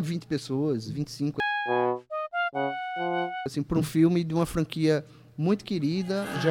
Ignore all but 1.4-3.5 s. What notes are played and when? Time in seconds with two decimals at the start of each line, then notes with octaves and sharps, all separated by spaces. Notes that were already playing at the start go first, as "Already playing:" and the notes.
Already playing: G#5
1.67 B2
2.10 D#5
2.32 F5
2.54 C#3 F#5
2.98 F3